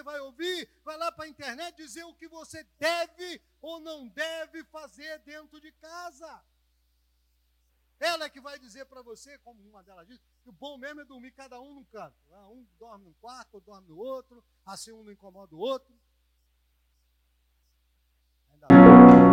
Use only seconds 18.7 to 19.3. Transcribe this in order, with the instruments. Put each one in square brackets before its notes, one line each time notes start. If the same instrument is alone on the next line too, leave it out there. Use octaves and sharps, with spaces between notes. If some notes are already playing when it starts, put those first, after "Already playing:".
Already playing: [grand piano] B2 F#3 C#4 F4
[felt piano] B3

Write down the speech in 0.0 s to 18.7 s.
vai ouvir, vai lá para a internet dizer o que você deve ou não deve fazer dentro de casa. Ela é que vai dizer para você, como uma delas diz, que o bom mesmo é dormir cada um num canto. Né? Um dorme num quarto, outro dorme no outro, assim um não incomoda o outro. Ainda